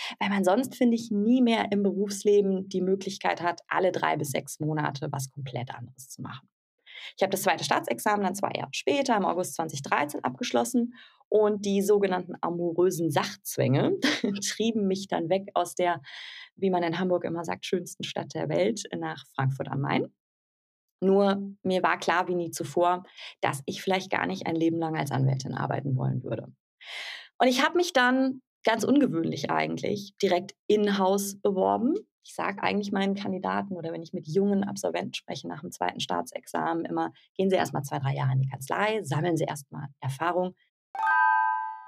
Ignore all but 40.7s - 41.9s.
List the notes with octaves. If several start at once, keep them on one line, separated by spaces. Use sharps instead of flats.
G5 A5 B5 D#6 G6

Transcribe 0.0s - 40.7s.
weil man sonst, finde ich, nie mehr im Berufsleben die Möglichkeit hat, alle drei bis sechs Monate was komplett anderes zu machen. Ich habe das zweite Staatsexamen dann zwei Jahre später, im August 2013, abgeschlossen und die sogenannten amorösen Sachzwänge trieben mich dann weg aus der, wie man in Hamburg immer sagt, schönsten Stadt der Welt nach Frankfurt am Main. Nur mir war klar wie nie zuvor, dass ich vielleicht gar nicht ein Leben lang als Anwältin arbeiten wollen würde. Und ich habe mich dann ganz ungewöhnlich eigentlich direkt in-house beworben ich sage eigentlich meinen Kandidaten oder wenn ich mit jungen Absolventen spreche nach dem zweiten Staatsexamen immer, gehen Sie erstmal zwei, drei Jahre in die Kanzlei, sammeln Sie erstmal Erfahrung.